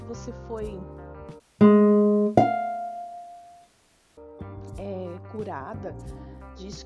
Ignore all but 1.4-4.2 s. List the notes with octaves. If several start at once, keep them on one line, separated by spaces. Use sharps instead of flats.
G#3
F5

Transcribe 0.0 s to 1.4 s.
você foi